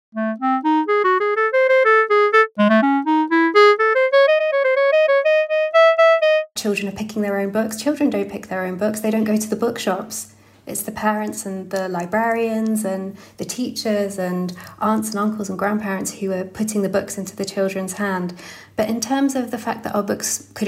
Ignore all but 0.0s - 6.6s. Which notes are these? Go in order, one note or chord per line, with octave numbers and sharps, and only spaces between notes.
A3
C4
D#4
G#4
F#4
G#4
A4
C5
C5
A4
G#4
A4
G#3
A3
C#4
D#4
E4
G#4
A4
C5
C#5
D#5
D#5
C#5
C5
C#5
D#5
C#5
D#5
D#5
E5
E5
D#5